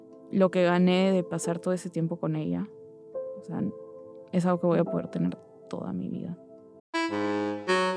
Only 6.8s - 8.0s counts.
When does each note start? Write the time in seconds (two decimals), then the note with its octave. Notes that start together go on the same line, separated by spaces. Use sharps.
6.94 E4
7.11 G#2
7.68 F#3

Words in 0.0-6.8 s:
lo que gané de pasar todo ese tiempo con ella. O sea, es algo que voy a poder tener toda mi vida.